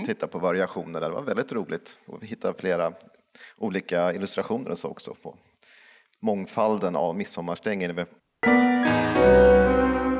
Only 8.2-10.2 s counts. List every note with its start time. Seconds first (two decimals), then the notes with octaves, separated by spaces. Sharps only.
8.43 B3 A#4 D5 B6
8.83 E2 A2 D#4 G#6
9.15 C2 G3 C#4 D#4 F#4 B4
9.63 C4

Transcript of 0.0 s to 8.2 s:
Titta på variationer där, det var väldigt roligt. Och vi hittade flera olika illustrationer och så också på mångfalden av midsommarstänger när vi